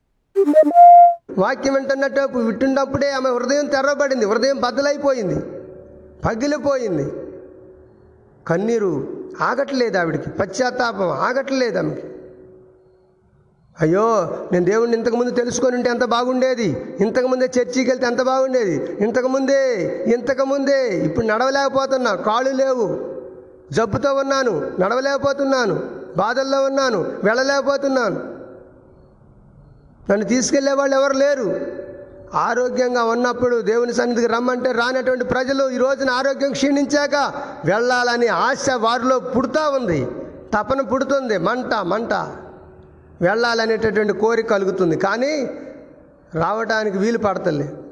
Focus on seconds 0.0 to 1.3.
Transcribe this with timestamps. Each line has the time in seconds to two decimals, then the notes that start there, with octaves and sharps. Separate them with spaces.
0.36 G4
0.45 D4
0.55 D#5
0.64 D4
0.74 F5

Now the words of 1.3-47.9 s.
వాక్యం వింటున్నట్టు వింటున్నప్పుడే ఆమె హృదయం తెరవబడింది. హృదయం బద్దలైపోయింది. పగిలిపోయింది. కన్నీరు ఆగట్లేదు ఆవిడికి. పశ్చాత్తాపం ఆగట్లేదు ఆమెకి. అయ్యో నేను దేవుణ్ణి ఇంతకుముందు తెలుసుకొని ఉంటే ఎంత బాగుండేది. ఇంతకుముందే చర్చికి వెళ్తే ఎంత బాగుండేది. ఇంతకుముందే ఇంతకుముందే ఇప్పుడు నడవలేకపోతున్నా. కాళ్ళు లేవు. జబ్బుతో ఉన్నాను. నడవలేకపోతున్నాను. బాధల్లో ఉన్నాను. వెళ్ళలేకపోతున్నాను. నన్ను తీసుకెళ్ళే వాళ్ళు ఎవరు లేరు. ఆరోగ్యంగా ఉన్నప్పుడు దేవుని సన్నిధికి రమ్మంటే రానటువంటి ప్రజలు ఈ రోజున ఆరోగ్యం క్షీణించాక వెళ్ళాలని ఆశ వారిలో పుడుతూ ఉంది. తపన పుడుతుంది. మంట మంట. వెళ్ళాలనేటటువంటి కోరిక కలుగుతుంది. కానీ రావడానికి వీలు పడతలే.